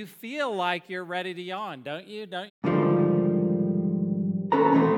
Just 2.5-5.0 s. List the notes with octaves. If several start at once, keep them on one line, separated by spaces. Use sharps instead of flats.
G#2 D3 D#3 F3 G3
D#2 C#4 A4 B4 A#5
B2 E3 A3 B3 C4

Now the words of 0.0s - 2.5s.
feel like you're ready to yawn, don't you? Don't